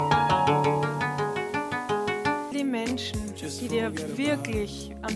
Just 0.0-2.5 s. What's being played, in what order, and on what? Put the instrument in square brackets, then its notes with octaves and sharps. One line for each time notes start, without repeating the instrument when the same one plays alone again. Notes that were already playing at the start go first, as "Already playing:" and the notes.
Already playing: [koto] D3 [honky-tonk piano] A#5 B5
[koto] A#3 [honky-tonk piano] G#5
[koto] F#3 [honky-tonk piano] A#5
[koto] D3
D3
A#3
B3
G#3
F#4
D4
B3
G#3
F#4
D4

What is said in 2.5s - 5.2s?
die Menschen, die dir wirklich am